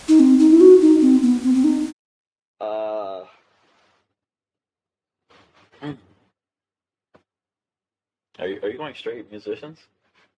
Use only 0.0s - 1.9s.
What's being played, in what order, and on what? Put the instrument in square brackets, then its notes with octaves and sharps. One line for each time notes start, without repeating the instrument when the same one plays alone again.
[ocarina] D#4
C4
D#4
E4
F#4
D#4
C4
B3
C4
C4
D#4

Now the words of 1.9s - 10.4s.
Uh, Are you, are you going straight musicians?